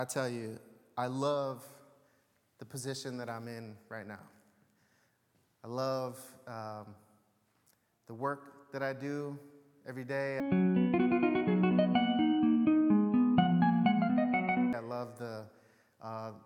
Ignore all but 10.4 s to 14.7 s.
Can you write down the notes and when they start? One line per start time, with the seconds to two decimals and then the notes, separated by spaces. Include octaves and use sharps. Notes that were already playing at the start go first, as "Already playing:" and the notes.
Already playing: C#4
10.52 F#3
10.76 B3
10.94 F4
10.99 B3 F#4
11.12 F4
11.23 D#4 F4
11.35 F#4
11.47 F#3 G#4
11.63 F#4
11.71 B3
11.79 D#5
11.95 A#3 F#5
12.19 D#4
12.43 A#3
12.67 D#4
12.90 G#3
13.14 B3
13.38 F3 F#5
13.62 A#3 G#5
13.85 G#3 F#5
14.02 F5
14.09 B3
14.18 D#5
14.33 F#3 F#5
14.49 F#5
14.57 B3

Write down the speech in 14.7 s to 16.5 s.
I love the, uh,